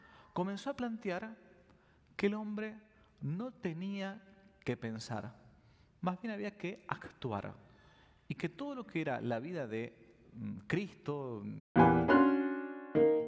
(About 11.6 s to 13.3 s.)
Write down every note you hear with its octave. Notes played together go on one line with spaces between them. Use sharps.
E2 A#2 G4 B4 G#5
C#4 D4 F#4 C6 F6 F#6
D#3 A#3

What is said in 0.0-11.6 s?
comenzó a plantear que el hombre no tenía que pensar, más bien había que actuar. Y que todo lo que era la vida de mm, Cristo,